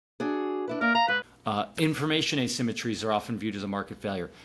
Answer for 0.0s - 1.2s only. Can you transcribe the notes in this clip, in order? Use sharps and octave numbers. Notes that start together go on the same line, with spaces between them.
D4 F#4 G#4
D4 E4 B4
A#3 A#4 D5
F5 A#5
G#2 B4